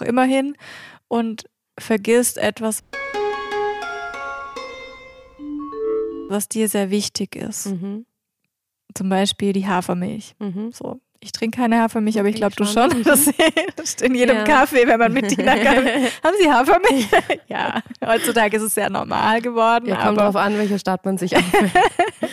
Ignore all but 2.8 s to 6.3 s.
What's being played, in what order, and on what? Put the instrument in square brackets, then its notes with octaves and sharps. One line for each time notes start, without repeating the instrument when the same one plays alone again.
[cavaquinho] C#5
G#4
C#6
G#4
F5
C#5
C5
[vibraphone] D4
C#6
A4
E4
C#4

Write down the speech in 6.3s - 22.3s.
was dir sehr wichtig ist. Mhm. Zum Beispiel die Hafermilch. Mhm. So, ich trinke keine Hafermilch, aber ich glaube du schon. Das ist in jedem ja. Kaffee, wenn man mit Tina kann. Haben Sie Hafermilch? ja, heutzutage ist es sehr normal geworden. Ja, kommt darauf an, welche Stadt man sich anfällt.